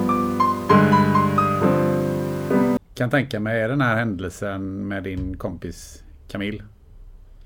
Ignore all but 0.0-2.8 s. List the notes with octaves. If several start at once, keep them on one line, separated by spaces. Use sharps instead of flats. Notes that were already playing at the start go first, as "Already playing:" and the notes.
Already playing: G2 F3 B3
D6
C6
G2 D3 G#3 C6
B5
C6
D#6
G2 D3 F3 C4
C3 G3 B3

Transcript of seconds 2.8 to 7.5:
kan tänka mig är den här händelsen med din kompis Camille.